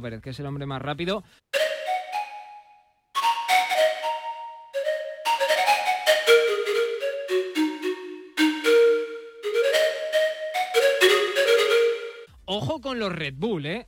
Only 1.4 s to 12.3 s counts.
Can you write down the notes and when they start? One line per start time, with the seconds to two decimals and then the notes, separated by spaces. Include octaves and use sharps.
1.54 C#5
1.59 D#5
1.87 F#5
2.13 G#5
3.15 C#6
3.22 A#5
3.49 F#5
3.70 F#5
3.76 D#5
4.03 A#5
4.74 C#5
4.84 D#5
5.26 A#5
5.40 C#5
5.48 D#5
5.57 F#5
5.66 G#5
5.86 F#5
6.07 D#5
6.27 A#4
6.47 G#4
6.66 G#4
6.74 A#4
7.01 C#5
7.29 F#4
7.56 D#4
7.83 F#4
8.38 D#4
8.65 A#4
9.44 G#4
9.53 A#4
9.63 C#5
9.73 D#5
10.13 D#5
10.55 F#5
10.75 A#4
10.81 C#5
11.01 F#4
11.09 G#4
11.36 C#5
11.47 A#4
11.58 G#4
11.69 A#4